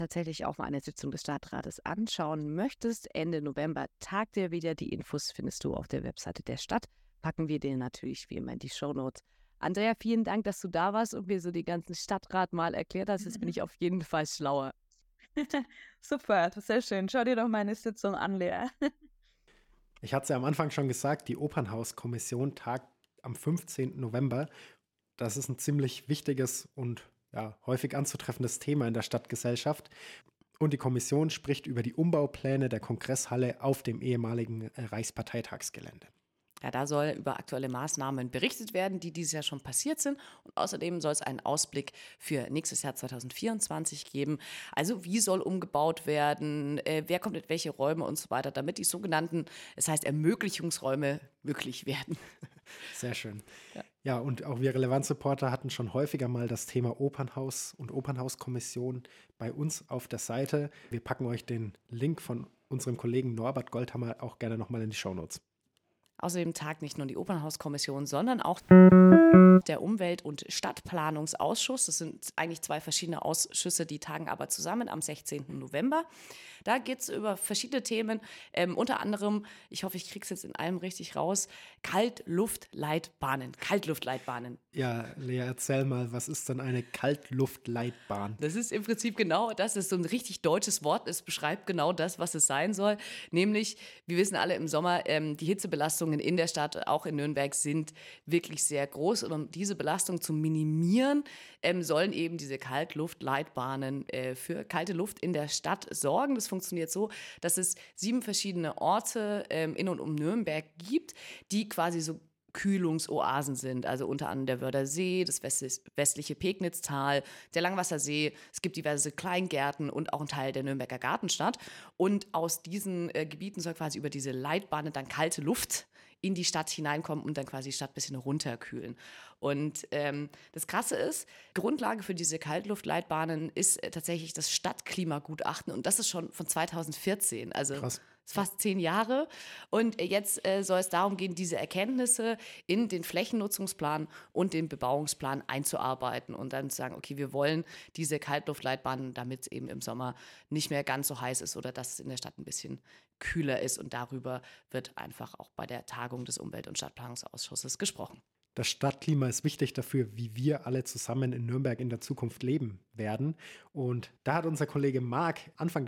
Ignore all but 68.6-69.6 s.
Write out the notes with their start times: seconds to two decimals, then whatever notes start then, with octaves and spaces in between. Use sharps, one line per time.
68.71 F#3
68.92 F#3
69.12 E4
69.34 F#3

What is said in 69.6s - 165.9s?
der Umwelt- und Stadtplanungsausschuss. Das sind eigentlich zwei verschiedene Ausschüsse, die tagen aber zusammen am 16. November. Da geht es über verschiedene Themen, ähm, unter anderem, ich hoffe, ich kriege es jetzt in allem richtig raus, Kaltluftleitbahnen. Kaltluftleitbahnen. Ja, Lea, erzähl mal, was ist denn eine Kaltluftleitbahn? Das ist im Prinzip genau das, ist so ein richtig deutsches Wort. Es beschreibt genau das, was es sein soll. Nämlich, wir wissen alle im Sommer, ähm, die Hitzebelastungen in der Stadt, auch in in Nürnberg sind wirklich sehr groß. Und um diese Belastung zu minimieren, ähm, sollen eben diese Kaltluftleitbahnen äh, für kalte Luft in der Stadt sorgen. Das funktioniert so, dass es sieben verschiedene Orte ähm, in und um Nürnberg gibt, die quasi so Kühlungsoasen sind. Also unter anderem der Wördersee, das westliche Pegnitztal, der Langwassersee. Es gibt diverse Kleingärten und auch ein Teil der Nürnberger Gartenstadt. Und aus diesen äh, Gebieten soll quasi über diese Leitbahnen dann kalte Luft in die Stadt hineinkommen und dann quasi die Stadt ein bisschen runterkühlen. Und ähm, das Krasse ist, Grundlage für diese Kaltluftleitbahnen ist äh, tatsächlich das Stadtklimagutachten und das ist schon von 2014. Also Krass fast zehn Jahre. Und jetzt äh, soll es darum gehen, diese Erkenntnisse in den Flächennutzungsplan und den Bebauungsplan einzuarbeiten und dann zu sagen, okay, wir wollen diese Kaltluftleitbahnen, damit es eben im Sommer nicht mehr ganz so heiß ist oder dass es in der Stadt ein bisschen kühler ist. Und darüber wird einfach auch bei der Tagung des Umwelt- und Stadtplanungsausschusses gesprochen. Das Stadtklima ist wichtig dafür, wie wir alle zusammen in Nürnberg in der Zukunft leben werden. Und da hat unser Kollege Marc Anfang